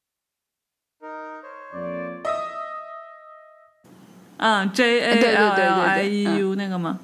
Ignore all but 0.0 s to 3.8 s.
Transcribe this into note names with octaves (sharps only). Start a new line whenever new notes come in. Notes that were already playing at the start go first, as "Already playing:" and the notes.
D#4 A#4
C5 C#5
F2 A#3 D5
D#5 E5 D#6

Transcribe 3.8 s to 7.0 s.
嗯，J 对 A 对 L 对 L 对 I 对 E U 那个吗？